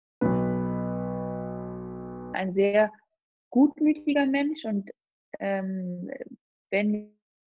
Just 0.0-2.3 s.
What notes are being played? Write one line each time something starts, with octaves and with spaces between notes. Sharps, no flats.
B1 B2 B4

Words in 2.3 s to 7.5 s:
ein sehr gutmütiger Mensch. Und ähm, wenn